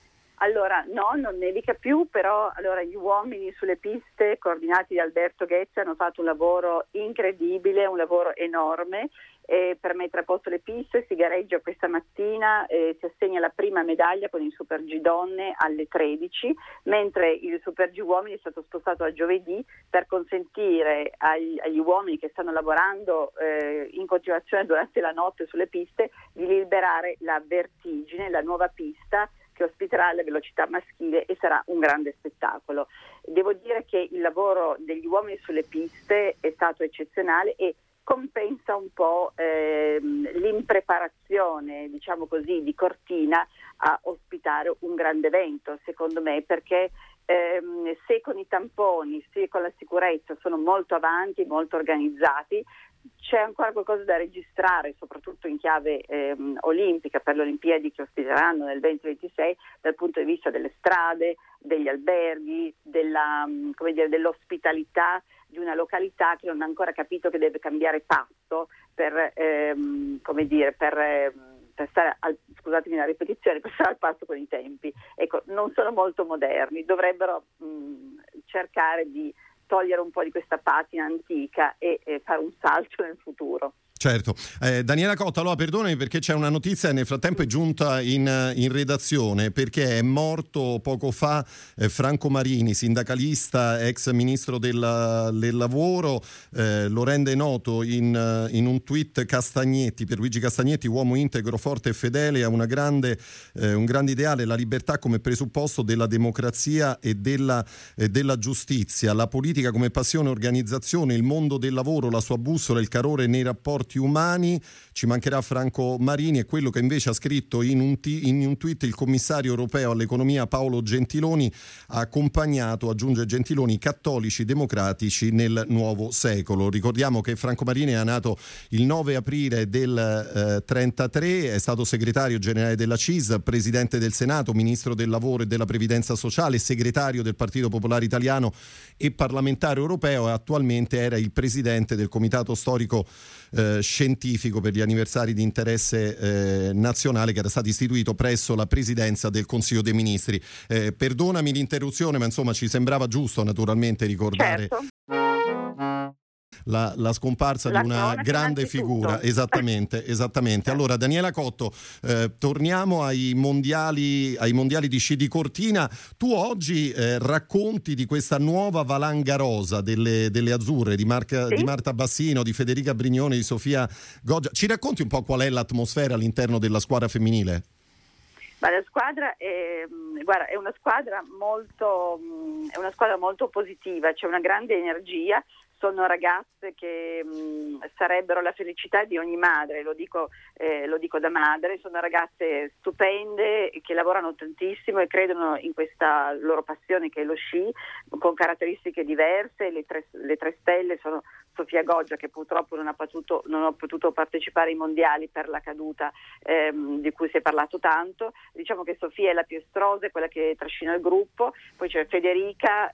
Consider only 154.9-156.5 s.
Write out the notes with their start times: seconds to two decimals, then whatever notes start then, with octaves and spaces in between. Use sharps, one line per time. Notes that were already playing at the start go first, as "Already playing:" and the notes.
155.11 C#3 A#4
155.44 F3 G#3 B3
155.77 C#3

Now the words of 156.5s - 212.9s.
la, la, scomparsa la di una grande figura. Esattamente, esattamente. Allora, Daniela Cotto, eh, torniamo ai mondiali, ai mondiali di sci di Cortina. Tu oggi racconti di questa nuova valanga rosa delle, delle azzurre di, Marca, sì? di Marta Bassino, di Federica Brignone, di Sofia Goggia. Ci racconti un po' qual è l'atmosfera all'interno della squadra femminile? Ma la squadra è, guarda, è, una squadra molto, è una squadra molto positiva, c'è una grande energia, sono ragazze che mh, sarebbero la felicità di ogni madre, lo dico, eh, lo dico, da madre, sono ragazze stupende che lavorano tantissimo e credono in questa loro passione che è lo sci, con caratteristiche diverse, le tre, le tre stelle sono Sofia Goggia che purtroppo non ha potuto, non ha potuto partecipare ai mondiali per la caduta ehm, di cui si è parlato tanto. Diciamo che Sofia è la più estrosa, quella che trascina il gruppo, poi c'è Federica,